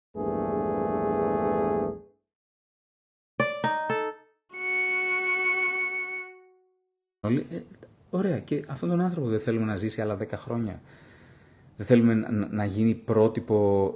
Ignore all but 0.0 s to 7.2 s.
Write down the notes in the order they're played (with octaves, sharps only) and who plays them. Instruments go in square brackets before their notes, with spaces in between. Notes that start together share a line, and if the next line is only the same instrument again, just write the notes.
[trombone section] A#1 E2 G2 A3 G#4 B4
[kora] D5
D#4
A4
[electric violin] F#4 C#7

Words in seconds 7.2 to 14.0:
όλοι. Ε, ωραία, και αυτόν τον άνθρωπο δεν θέλουμε να ζήσει άλλα 10 χρόνια. Δεν θέλουμε να γίνει πρότυπο